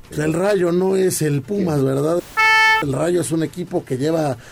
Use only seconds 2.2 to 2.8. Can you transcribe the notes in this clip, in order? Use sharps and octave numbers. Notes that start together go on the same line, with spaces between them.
A4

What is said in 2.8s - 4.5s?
El Rayo es un equipo que lleva